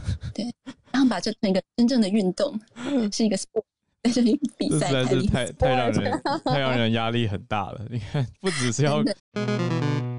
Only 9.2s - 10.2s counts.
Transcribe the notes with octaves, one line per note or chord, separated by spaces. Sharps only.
B2 G#3
G#3
F3
E3
D3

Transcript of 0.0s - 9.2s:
对，然后把这成一个真正的运动，是一个 sport。在这里比赛，实在是太太让人太让人压力很大了。你看，不只是要